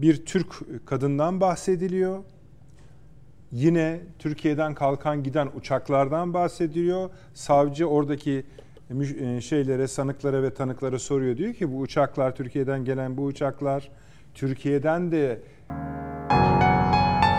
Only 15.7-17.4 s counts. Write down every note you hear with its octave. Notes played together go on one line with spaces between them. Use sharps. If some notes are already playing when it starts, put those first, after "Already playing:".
Already playing: D#2 C#3 G#3
F#1 E2 B2 F#3 G#5
F#5
G#5
A5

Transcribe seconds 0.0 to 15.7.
bir Türk kadından bahsediliyor. Yine Türkiye'den kalkan giden uçaklardan bahsediliyor. Savcı oradaki şeylere, sanıklara ve tanıklara soruyor. Diyor ki bu uçaklar Türkiye'den gelen bu uçaklar Türkiye'den de